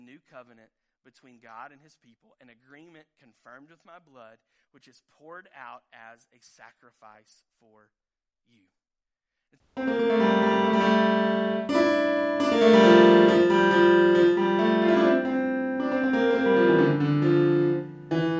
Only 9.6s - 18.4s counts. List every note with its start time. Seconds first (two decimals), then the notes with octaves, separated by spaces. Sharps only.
9.77 C4
9.87 A#3
9.99 A#3
10.10 A3
10.20 G3
10.42 G3
10.64 A3
10.73 G3
10.80 A3
11.69 D4
11.74 E4
12.40 D4
12.51 A#3
12.61 A3
12.73 G3
12.83 F3
13.28 F3
13.50 G3
13.71 F3
14.15 F3
14.37 G3
14.59 A3
14.82 F4
14.88 E4
14.97 D4
15.04 C4
15.25 C4
15.80 D4
15.92 C4
16.03 C4
16.13 A#3
16.30 C4
16.34 A#3
16.46 G3
16.56 F3
16.68 E3
16.78 D3
17.00 D3
17.22 F3
18.11 E3